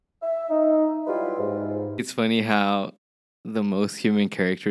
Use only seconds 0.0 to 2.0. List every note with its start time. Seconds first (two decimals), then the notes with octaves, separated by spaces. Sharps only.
0.22 E5
0.50 D#4
1.07 F#3 G3 E4 F4 G4 B4
1.39 G#2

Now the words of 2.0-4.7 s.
it's funny how the most human character